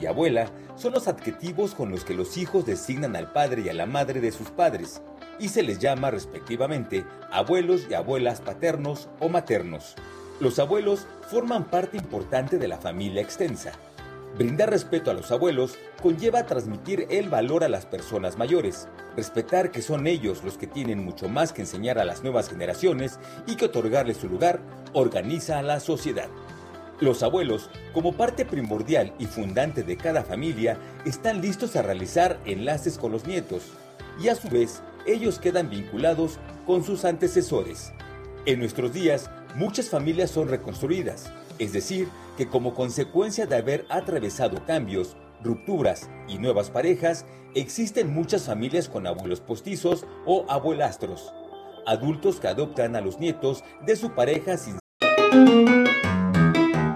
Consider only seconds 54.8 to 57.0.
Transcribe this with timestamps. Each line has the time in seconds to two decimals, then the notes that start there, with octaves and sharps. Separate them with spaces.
55.02 D#5
55.18 G#4
55.32 C4
55.47 A#3
55.67 B3
55.86 C#5
56.04 F#2
56.34 E2
56.55 E4
56.74 D#2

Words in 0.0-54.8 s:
y abuela son los adjetivos con los que los hijos designan al padre y a la madre de sus padres, y se les llama respectivamente abuelos y abuelas paternos o maternos. Los abuelos forman parte importante de la familia extensa. Brindar respeto a los abuelos conlleva transmitir el valor a las personas mayores, respetar que son ellos los que tienen mucho más que enseñar a las nuevas generaciones y que otorgarles su lugar organiza a la sociedad. Los abuelos, como parte primordial y fundante de cada familia, están listos a realizar enlaces con los nietos y a su vez ellos quedan vinculados con sus antecesores. En nuestros días, muchas familias son reconstruidas, es decir, que como consecuencia de haber atravesado cambios, rupturas y nuevas parejas, existen muchas familias con abuelos postizos o abuelastros, adultos que adoptan a los nietos de su pareja sin